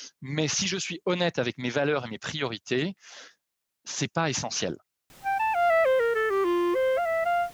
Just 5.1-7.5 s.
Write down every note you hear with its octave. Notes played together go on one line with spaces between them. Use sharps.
G5
A5
F5
E5
C5
A#4
A4
G4
F4
C5
F5
E5
F5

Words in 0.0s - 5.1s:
mais si je suis honnête avec mes valeurs et mes priorités, c'est pas essentiel.